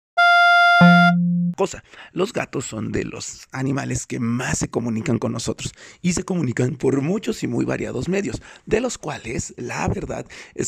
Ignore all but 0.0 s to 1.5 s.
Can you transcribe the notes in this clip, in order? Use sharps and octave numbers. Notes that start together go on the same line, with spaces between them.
F5
F3